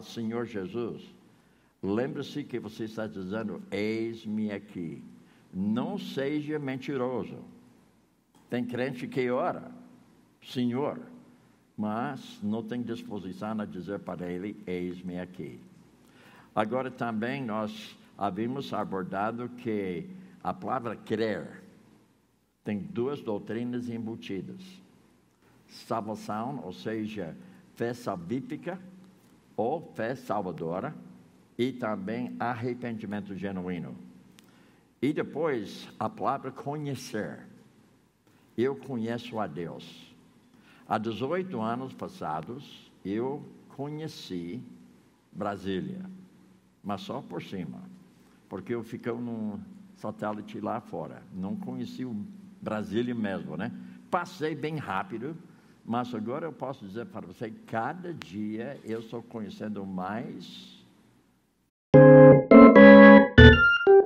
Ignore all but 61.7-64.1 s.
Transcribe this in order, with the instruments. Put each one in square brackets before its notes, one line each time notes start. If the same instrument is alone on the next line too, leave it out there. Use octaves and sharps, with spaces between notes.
[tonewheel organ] D3 C4 G#4 C5
A3 A#3 C4 C#4 E5 C6
G#3 C#4 B4 C#5 G#5 B5
D#2 A#2 B3 A4 F#6 A6
F6
G4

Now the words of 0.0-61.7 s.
Senhor Jesus, Lembre-se que você está dizendo: Eis-me aqui. Não seja mentiroso. Tem crente que ora, Senhor, mas não tem disposição a dizer para ele: Eis-me aqui. Agora também nós havíamos abordado que a palavra crer tem duas doutrinas embutidas: salvação, ou seja, fé salvífica ou fé salvadora e também arrependimento genuíno. E depois a palavra conhecer. Eu conheço a Deus. Há 18 anos passados, eu conheci Brasília, mas só por cima, porque eu fiquei num satélite lá fora, não conheci o Brasília mesmo, né? Passei bem rápido, mas agora eu posso dizer para você, cada dia eu estou conhecendo mais